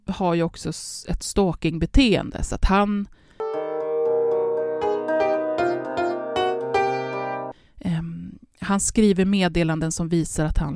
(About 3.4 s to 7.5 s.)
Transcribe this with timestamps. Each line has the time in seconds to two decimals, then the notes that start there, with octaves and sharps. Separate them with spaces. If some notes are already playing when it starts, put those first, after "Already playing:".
Already playing: G3 A4
3.53 D#3
3.80 D#3
4.05 B2
4.31 F#3
4.57 D#4
4.81 B3 G#4
5.08 D#4
5.20 G4
5.33 B3
5.58 C3 F4
5.85 C3
5.97 F4
6.10 A#3
6.35 C3 F#4
6.61 C3
6.74 G4
6.87 C3
7.13 G3